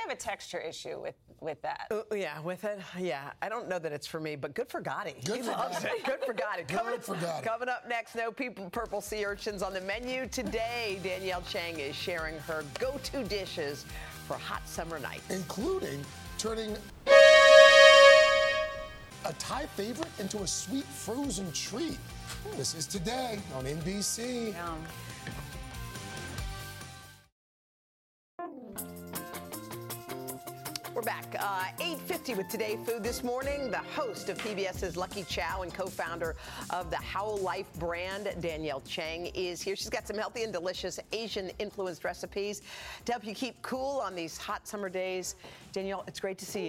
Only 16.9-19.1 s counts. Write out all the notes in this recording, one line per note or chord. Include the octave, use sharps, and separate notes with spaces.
C#5 D#5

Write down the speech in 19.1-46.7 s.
a Thai favorite into a sweet frozen treat. This is today on NBC. We're back. Uh, 8.50 with Today Food this morning. The host of PBS's Lucky Chow and co-founder of the Hao Life brand, Danielle Chang, is here. She's got some healthy and delicious Asian-influenced recipes to help you keep cool on these hot summer days. Danielle, it's great to see